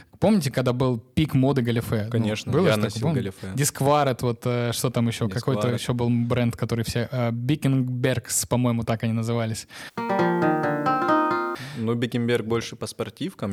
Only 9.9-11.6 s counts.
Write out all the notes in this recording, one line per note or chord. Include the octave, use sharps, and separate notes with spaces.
A#3
G3
F3
D#3
D3
C4
F4
D#4
F4